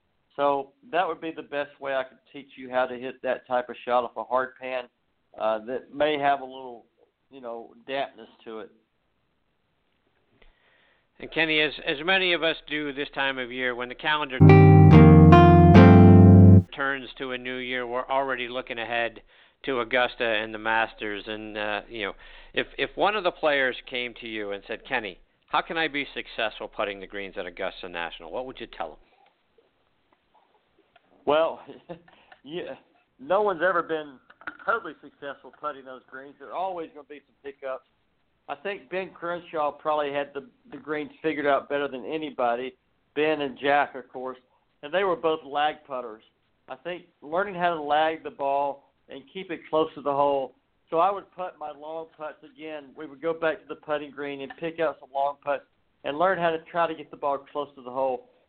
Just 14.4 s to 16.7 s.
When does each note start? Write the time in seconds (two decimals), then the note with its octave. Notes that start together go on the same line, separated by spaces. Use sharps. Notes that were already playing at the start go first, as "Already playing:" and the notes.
Already playing: G2 D#3 G3 C4
14.49 G4
14.91 F2 D#3 A#3
15.32 F4
15.74 G2 F3 A3 C4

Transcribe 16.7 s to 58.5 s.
turns to a new year, we're already looking ahead to Augusta and the Masters. And uh, you know, if if one of the players came to you and said, "Kenny, how can I be successful putting the greens at Augusta National?" What would you tell them? Well, yeah, no one's ever been totally successful putting those greens. There are always going to be some pickups. I think Ben Crenshaw probably had the the greens figured out better than anybody Ben and Jack, of course, and they were both lag putters. I think learning how to lag the ball and keep it close to the hole. So I would putt my long putts again. We would go back to the putting green and pick out some long putts and learn how to try to get the ball close to the hole.